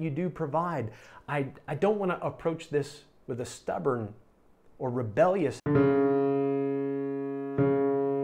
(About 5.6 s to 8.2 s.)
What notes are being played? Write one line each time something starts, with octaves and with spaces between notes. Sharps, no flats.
D3
C#3
C#3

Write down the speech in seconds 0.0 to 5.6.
you do provide. I, I don't want to approach this with a stubborn or rebellious